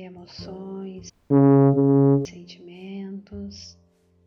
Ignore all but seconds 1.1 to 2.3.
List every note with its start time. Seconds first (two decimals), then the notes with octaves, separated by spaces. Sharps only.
1.30 C#3
1.75 C#3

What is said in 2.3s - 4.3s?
sentimentos